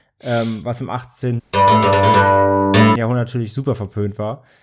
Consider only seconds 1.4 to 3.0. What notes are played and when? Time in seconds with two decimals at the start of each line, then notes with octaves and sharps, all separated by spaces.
1.53 G2
1.68 A2
1.83 G2
1.93 G2
2.03 A2
2.14 G2
2.74 A2